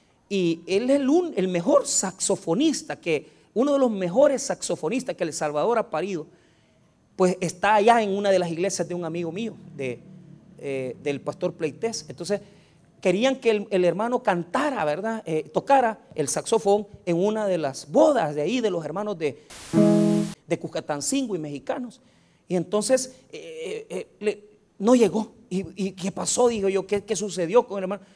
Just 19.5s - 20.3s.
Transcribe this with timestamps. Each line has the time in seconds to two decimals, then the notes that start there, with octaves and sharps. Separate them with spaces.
19.73 E3 G#3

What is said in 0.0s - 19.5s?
Y él es el, mejor saxofonista, que uno de los mejores saxofonistas que El Salvador ha parido, pues está allá en una de las iglesias de un amigo mío, de, del pastor Pleites. Entonces, querían que el, hermano cantara, ¿verdad? Eh, tocara el saxofón en una de las bodas de ahí, de los hermanos de,